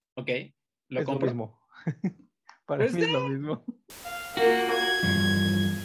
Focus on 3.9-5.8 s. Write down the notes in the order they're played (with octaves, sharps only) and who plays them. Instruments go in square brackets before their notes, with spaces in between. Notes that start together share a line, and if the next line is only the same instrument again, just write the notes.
[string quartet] F5
[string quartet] A#3 [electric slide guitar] F4 F#4
[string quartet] G#6
[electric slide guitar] E2 G2 F3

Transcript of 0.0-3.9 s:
ok, lo es compro. lo mismo. Para Pues mí es lo mismo.